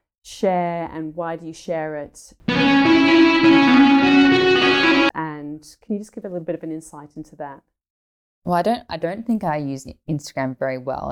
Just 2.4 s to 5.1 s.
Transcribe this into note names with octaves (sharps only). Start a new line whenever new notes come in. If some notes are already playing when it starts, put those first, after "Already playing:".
B3
C#4
E4
C#4
E4
C#4
B3
C#4
F#4
F#4
B3
C#4
E4
C#4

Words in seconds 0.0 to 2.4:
share and why do you share it?